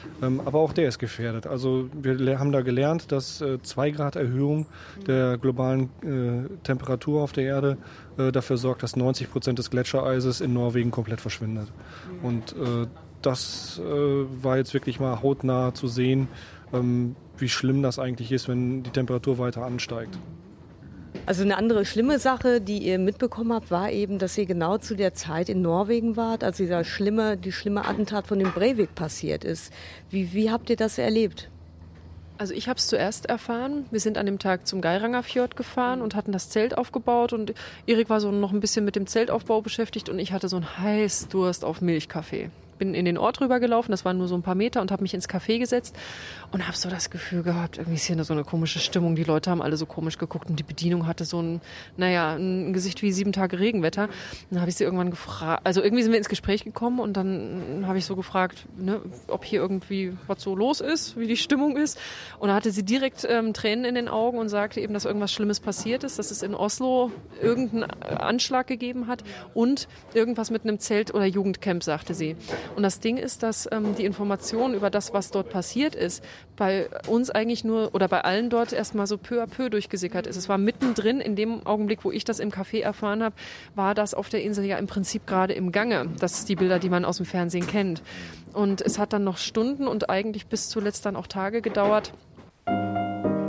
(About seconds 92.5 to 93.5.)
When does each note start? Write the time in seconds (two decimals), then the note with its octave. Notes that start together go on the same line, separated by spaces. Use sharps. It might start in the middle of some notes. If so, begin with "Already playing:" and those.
92.67 G#2 G3 F5
92.95 F5
93.24 D#3 G3 D#5